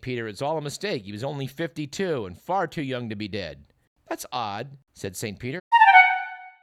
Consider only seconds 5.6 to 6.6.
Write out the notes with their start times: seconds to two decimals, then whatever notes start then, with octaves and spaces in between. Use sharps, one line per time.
5.72 A#5
5.79 A5
5.86 G5
5.93 F#5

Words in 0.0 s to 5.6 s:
Peter, it's all a mistake. He was only 52 and far too young to be dead. That's odd, said St. Peter.